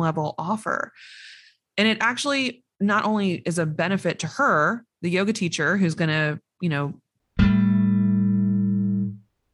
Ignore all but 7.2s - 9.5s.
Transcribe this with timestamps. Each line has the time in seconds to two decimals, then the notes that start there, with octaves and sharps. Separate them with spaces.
7.39 A2 G3 A3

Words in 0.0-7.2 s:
level offer. And it actually not only is a benefit to her, the yoga teacher who's going to, you know,